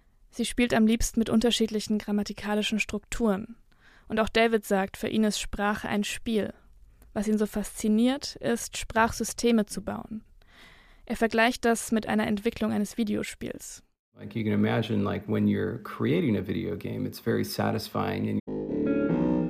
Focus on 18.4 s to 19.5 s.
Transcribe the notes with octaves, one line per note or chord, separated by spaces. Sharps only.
G#1
D1
C#4
B1 E2 F3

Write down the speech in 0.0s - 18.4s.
Sie spielt am liebsten mit unterschiedlichen grammatikalischen Strukturen. Und auch David sagt, für ihn ist Sprache ein Spiel. Was ihn so fasziniert, ist, Sprachsysteme zu bauen. Er vergleicht das mit einer Entwicklung eines Videospiels. Like you can imagine, like when you're creating a video game, it's very satisfying and